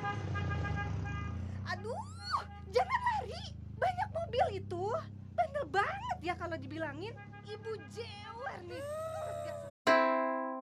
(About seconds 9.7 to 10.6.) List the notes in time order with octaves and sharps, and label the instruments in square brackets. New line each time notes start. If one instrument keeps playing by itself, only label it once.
[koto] C4 E4